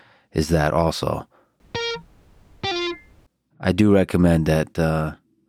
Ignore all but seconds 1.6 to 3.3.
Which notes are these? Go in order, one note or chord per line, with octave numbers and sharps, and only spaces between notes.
A#4
G4
F4